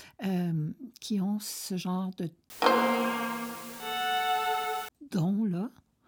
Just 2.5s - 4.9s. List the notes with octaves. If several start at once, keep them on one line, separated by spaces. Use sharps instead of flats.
E3 A#3 B3 C5
A4 F#5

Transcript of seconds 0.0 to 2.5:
euh, qui ont ce genre de